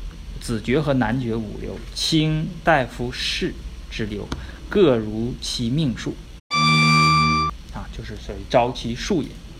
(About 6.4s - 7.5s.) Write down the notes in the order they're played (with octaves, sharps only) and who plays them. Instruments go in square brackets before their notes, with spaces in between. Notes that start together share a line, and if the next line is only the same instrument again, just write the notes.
[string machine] D#2 [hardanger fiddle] D6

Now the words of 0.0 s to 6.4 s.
子爵和男爵五流，卿大夫士之流，各如其命数